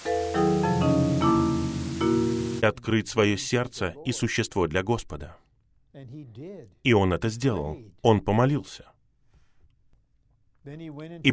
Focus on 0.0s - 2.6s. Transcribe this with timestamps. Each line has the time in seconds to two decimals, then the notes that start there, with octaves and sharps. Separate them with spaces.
0.05 E2 A4 B4 F5
0.34 D#3 F#3 E4 G#4 G5 D#6
0.64 F2 C3 F3
0.81 C#3 C#4 D#4 D#5
1.20 E2 A#3 E4 A5 D6
2.01 A#2 A#3 E4 F#4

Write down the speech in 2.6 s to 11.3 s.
открыть свое сердце и существо для Господа. И он это сделал. Он помолился. И